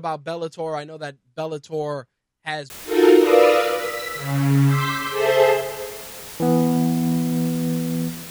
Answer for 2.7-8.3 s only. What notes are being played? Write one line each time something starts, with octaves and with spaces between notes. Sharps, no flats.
D#4 F4 F#4 A4 A#4
A#4 B4 D5 F5 D#6 E6
E6 B6
C#3
C6 D6 E6 G6 B6
G#4 A4 C5 E5 A5 C6
E3 B3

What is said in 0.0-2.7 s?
about Bellator. I know that Bellator has